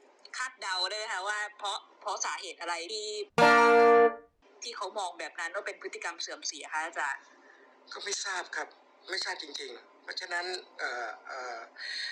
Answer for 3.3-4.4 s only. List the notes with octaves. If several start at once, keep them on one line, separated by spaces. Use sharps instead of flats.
A#3 D4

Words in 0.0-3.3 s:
คาดเดาได้ไหมคะว่าเพราะเพราะสาเหตุอะไรที่